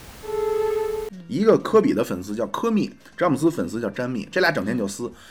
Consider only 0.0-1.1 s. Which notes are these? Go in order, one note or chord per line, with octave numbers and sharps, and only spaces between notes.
G#4 A4